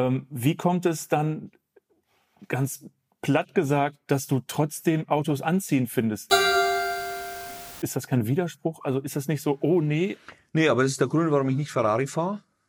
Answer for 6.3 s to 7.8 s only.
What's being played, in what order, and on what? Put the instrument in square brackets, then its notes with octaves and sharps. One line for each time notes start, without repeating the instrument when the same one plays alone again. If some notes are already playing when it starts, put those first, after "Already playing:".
[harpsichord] G4 F5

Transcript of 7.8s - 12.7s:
Ist das kein Widerspruch? Also ist das nicht so, oh nee? Nee, aber das ist der Grund, warum ich nicht Ferrari fahre.